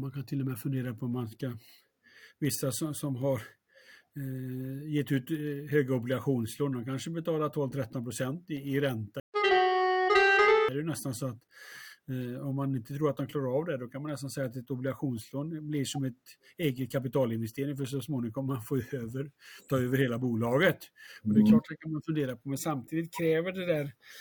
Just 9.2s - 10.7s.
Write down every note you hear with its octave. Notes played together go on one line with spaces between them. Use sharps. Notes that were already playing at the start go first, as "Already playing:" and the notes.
G#4
G4
F#4
G#4
G4
G#4
A4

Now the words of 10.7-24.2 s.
Det är nästan så att eh, om man inte tror att de klarar av det, då kan man nästan säga att ett obligationslån blir som ett eget kapitalinvestering för så småningom kommer man få över, ta över hela bolaget. Och det är mm. klart, det kan man fundera på, men samtidigt kräver det där